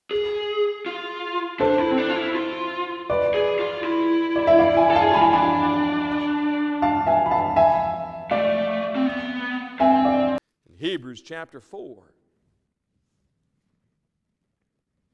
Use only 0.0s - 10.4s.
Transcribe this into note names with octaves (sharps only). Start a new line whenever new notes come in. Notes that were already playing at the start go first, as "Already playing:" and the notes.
G#4
F4
D4 A4 C5
E4
C4
D4
F4
E4
F4
B4 D5
G#4
F4
E4
D5
E5
D5 F5
E5 G#5
A4
G#4 F5 A5
F4 G#5 B5
E4
D4 G#5 B5
F5 A5
E5 G#5
B5
F5 A5
E5 G#5
A3 D5 F5
C4
B3
C4 E5 G#5
D5 F5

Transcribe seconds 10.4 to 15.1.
In Hebrews chapter 4,